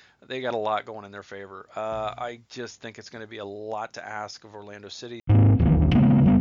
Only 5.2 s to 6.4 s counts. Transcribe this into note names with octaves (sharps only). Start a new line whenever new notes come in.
G#2 A#3 C4
D1 A1 D#2
C#3 G#3 A#3 B3
F1 G3 B3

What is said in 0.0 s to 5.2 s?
They got a lot going in their favor. Uh, I just think it's going to be a lot to ask of Orlando City,